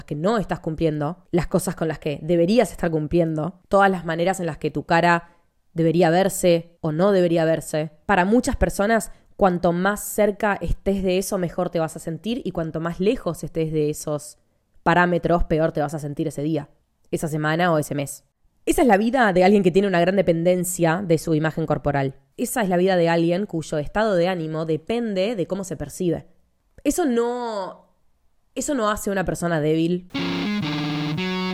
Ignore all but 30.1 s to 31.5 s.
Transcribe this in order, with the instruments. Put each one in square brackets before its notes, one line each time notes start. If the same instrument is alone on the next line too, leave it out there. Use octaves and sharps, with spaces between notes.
[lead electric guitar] F3 C#4
G#3
D#3 D4
F#3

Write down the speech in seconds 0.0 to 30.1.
que no estás cumpliendo, las cosas con las que deberías estar cumpliendo, todas las maneras en las que tu cara debería verse o no debería verse. Para muchas personas, cuanto más cerca estés de eso, mejor te vas a sentir y cuanto más lejos estés de esos parámetros, peor te vas a sentir ese día, esa semana o ese mes. Esa es la vida de alguien que tiene una gran dependencia de su imagen corporal. Esa es la vida de alguien cuyo estado de ánimo depende de cómo se percibe. Eso no. Eso no hace una persona débil.